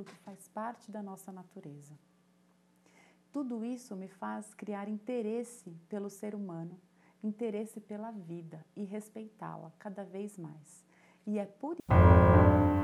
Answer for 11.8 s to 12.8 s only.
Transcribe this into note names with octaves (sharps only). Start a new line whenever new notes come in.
G#1 F2
G2